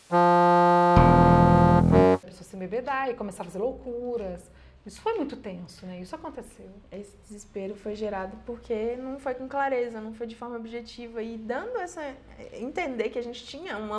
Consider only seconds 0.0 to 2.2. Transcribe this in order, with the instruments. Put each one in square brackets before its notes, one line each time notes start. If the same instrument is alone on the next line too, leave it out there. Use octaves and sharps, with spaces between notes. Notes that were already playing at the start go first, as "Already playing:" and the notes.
[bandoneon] F3
[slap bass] E1
[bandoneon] F#2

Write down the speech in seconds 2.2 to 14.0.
pessoa se embebedar e começar a fazer loucuras. Isso foi muito tenso, né? Isso aconteceu. Esse desespero foi gerado porque não foi com clareza, não foi de forma objetiva e dando essa entender que a gente tinha uma